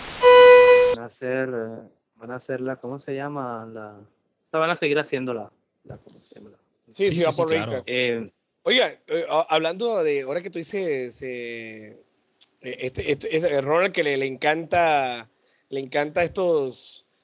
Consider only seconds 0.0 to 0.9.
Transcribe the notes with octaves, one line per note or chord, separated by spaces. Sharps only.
B4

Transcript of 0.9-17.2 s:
Van a hacer, van a hacer la, ¿cómo se llama? La, o sea, van a seguir haciendo la, la ¿cómo se llama? Sí, sí, va por Richter. Eh, Oiga, eh, hablando de, ahora que tú dices, eh, este, este, este, Ronald que le, le, encanta, le encanta estos,